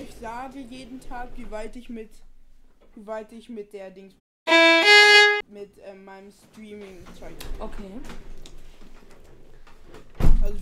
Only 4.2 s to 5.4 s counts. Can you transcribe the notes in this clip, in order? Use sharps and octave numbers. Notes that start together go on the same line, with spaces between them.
E4
G#4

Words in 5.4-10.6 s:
mit äh, meinem Streaming-Zeug. Okay. Also